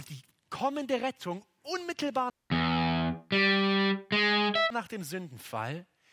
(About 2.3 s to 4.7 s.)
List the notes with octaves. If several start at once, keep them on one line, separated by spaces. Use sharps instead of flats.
E2
G3
G#3
E5